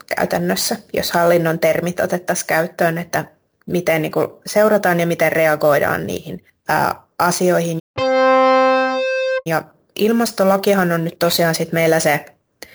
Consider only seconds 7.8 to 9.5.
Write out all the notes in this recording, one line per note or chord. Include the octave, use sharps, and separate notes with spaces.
C4 C5